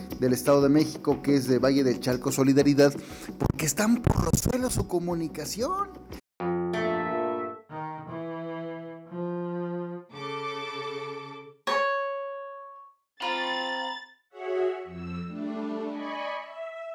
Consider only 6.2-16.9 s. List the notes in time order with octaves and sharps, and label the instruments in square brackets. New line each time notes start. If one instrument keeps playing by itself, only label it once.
[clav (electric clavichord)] F2
[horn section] G2 A#2 E5 [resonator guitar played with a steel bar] A3
[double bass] D#3
E3
F3
[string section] C#3 A4 D6
[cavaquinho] C#5
[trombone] C4 [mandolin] F4 [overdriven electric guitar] A#5 B5 [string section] A6
[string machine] F#4 G#4 C#5 E5 F#5
F2 E6
G3 A3 D4
D5 D#5 G#5 B5 C#6
E5